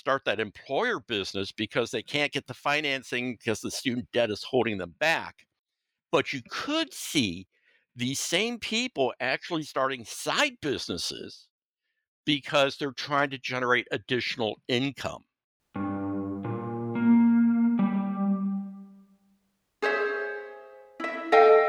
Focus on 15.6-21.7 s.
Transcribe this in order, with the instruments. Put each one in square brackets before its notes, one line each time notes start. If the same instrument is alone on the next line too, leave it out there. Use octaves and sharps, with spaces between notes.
[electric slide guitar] G2
A#2
A#3
G3
[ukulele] G#4 C5 C#5 E5
E4 E5
A4 D#5 F5 G5